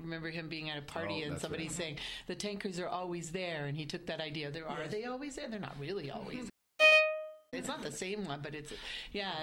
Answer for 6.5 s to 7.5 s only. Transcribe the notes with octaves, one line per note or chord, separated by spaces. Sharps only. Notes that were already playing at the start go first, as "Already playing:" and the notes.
D#5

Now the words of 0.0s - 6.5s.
Remember him being at a party Oh, and somebody right. saying the tankers are always there, and he took that idea. There are they always there? They're not really always.